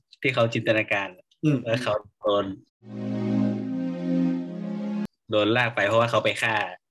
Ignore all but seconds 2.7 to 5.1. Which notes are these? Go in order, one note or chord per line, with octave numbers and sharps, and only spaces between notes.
A#2 G#3 C4 D#4 F#4
F3 C4 D#4
F3 G#3 C#4 G#4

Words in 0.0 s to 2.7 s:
ที่เขาจินตนาการอืมแล้วเขาโดน